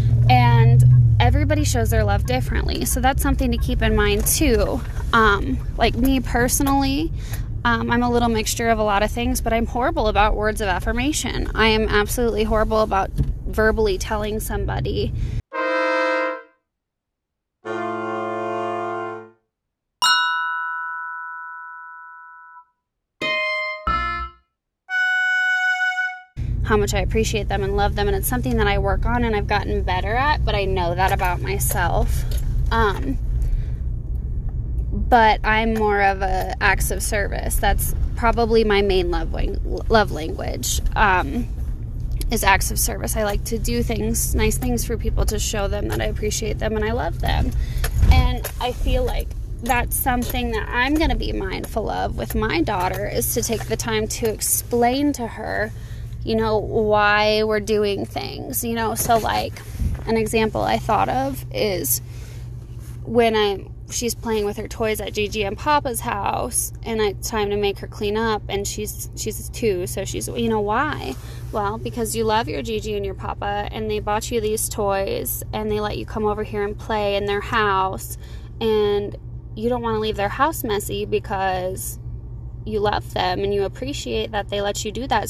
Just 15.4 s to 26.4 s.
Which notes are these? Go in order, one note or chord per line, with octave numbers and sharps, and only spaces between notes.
D#4 E4 A#4 C5
A2 F4
B5 E6 F#6
D#5 C6
B1 F4 E6
F#5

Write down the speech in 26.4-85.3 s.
how much I appreciate them and love them. And it's something that I work on and I've gotten better at, but I know that about myself. Um, but I'm more of a acts of service. That's probably my main love love language. Um, is acts of service. I like to do things, nice things for people to show them that I appreciate them and I love them. And I feel like that's something that I'm going to be mindful of with my daughter is to take the time to explain to her you know, why we're doing things, you know. So, like, an example I thought of is when I she's playing with her toys at Gigi and Papa's house, and it's time to make her clean up, and she's she's two, so she's you know why? Well, because you love your Gigi and your Papa, and they bought you these toys, and they let you come over here and play in their house, and you don't want to leave their house messy because you love them and you appreciate that they let you do that.